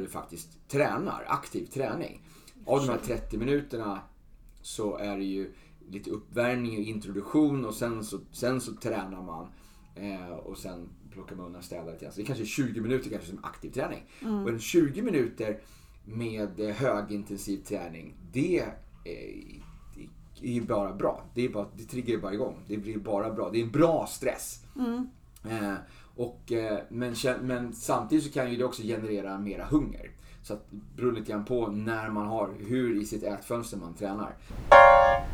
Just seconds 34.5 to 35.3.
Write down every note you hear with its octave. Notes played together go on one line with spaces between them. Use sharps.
C#5 D5 F5 G5 A#5 C6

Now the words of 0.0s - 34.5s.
du faktiskt tränar, aktiv träning. Av de här 30 minuterna så är det ju lite uppvärmning och introduktion och sen så, sen så tränar man. Eh, och sen plockar man undan städar lite Så det är kanske 20 minuter kanske som aktiv träning. Mm. Och en 20 minuter med högintensiv träning, det är, är bara bra. Det, är bara, det triggar bara igång. Det blir bara bra. Det är en bra stress. Mm. Eh, och, eh, men, men samtidigt så kan ju det också generera mera hunger. Så att beror lite grann på när man har, hur i sitt ätfönster man tränar.